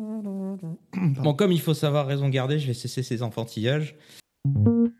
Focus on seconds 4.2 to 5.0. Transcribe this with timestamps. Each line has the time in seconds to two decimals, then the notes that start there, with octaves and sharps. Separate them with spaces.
4.45 C#3
4.56 G#2
4.66 A#3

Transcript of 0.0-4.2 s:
Bon, comme il faut savoir raison garder, je vais cesser ces enfantillages